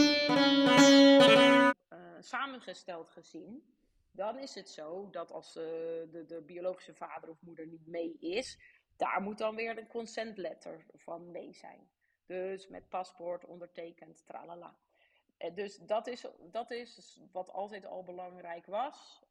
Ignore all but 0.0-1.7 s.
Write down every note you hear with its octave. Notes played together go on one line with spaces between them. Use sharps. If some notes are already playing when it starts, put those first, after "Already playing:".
Already playing: D4
B3
C#4
B3
C#4
B3
A3
B3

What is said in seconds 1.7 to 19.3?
uh, samengesteld gezin, dan is het zo dat als de, de biologische vader of moeder niet mee is, daar moet dan weer een consent letter van mee zijn. Dus met paspoort ondertekend, tralala. dus dat is, dat is wat altijd al belangrijk was.